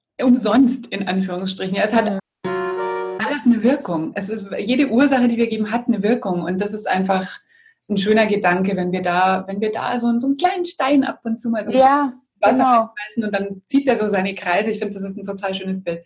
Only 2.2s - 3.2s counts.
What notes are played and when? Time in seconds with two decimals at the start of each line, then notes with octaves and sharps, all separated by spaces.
2.44 F#3 F4
2.77 A#4 D5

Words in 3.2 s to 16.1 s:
alles eine Wirkung. Es ist jede Ursache, die wir geben, hat eine Wirkung. Und das ist einfach ein schöner Gedanke, wenn wir da, wenn wir da so, so einen kleinen Stein ab und zu mal so ja, Wasser genau. und dann zieht er so seine Kreise. Ich finde, das ist ein total schönes Bild.